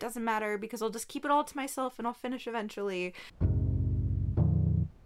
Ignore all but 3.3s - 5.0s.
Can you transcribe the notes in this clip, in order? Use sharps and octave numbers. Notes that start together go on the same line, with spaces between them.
A#1 F2 G#2 C3
E2 A2 D3 F3